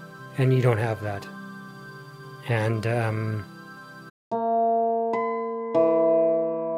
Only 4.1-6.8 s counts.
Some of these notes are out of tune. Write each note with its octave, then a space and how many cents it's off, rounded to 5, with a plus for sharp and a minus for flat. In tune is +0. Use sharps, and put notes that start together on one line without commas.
A#3 -30
B5 +45
E3 -5